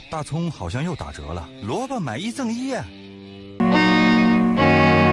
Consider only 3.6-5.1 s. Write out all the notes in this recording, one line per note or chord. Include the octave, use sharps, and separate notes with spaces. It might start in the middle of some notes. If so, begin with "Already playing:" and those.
Already playing: A#2 F#3 A#3
D#4
F#2 D#3 F#3 A#3 C#4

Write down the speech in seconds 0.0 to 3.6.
大葱好像又打折了， 萝卜买一赠一。